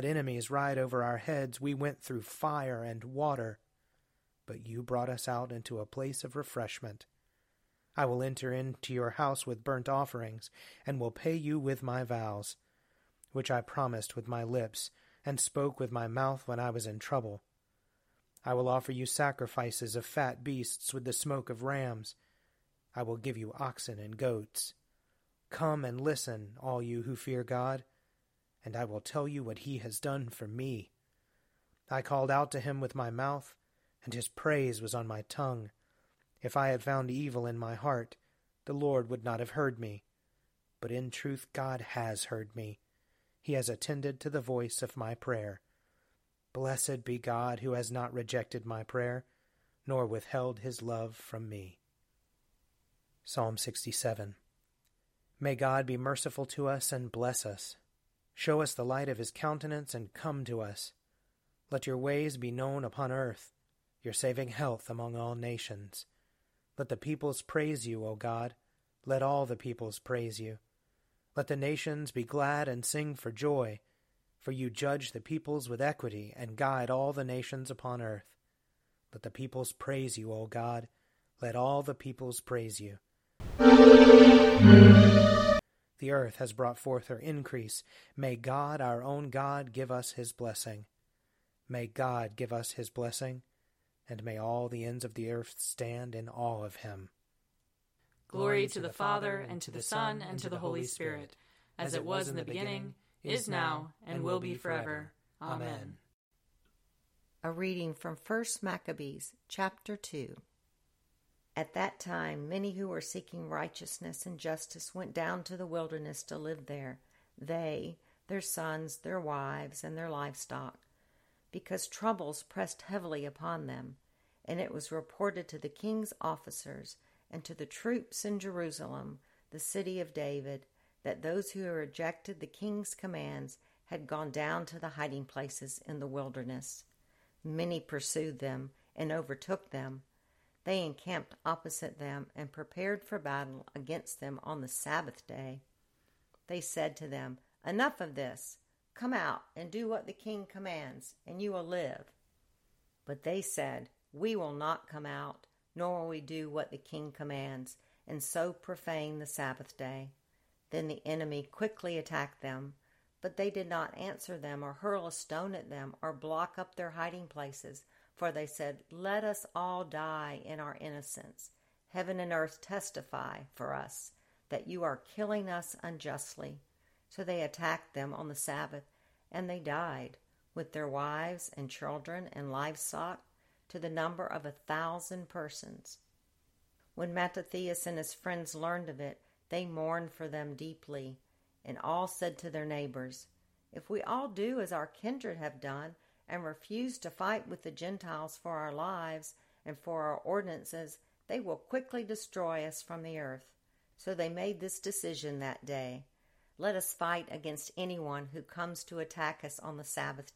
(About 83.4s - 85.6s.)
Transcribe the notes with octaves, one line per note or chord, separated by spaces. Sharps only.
B3 C4 A4 A#4 D5 G5
G#2 G3 G#3 A#3 F#6
D5 D#5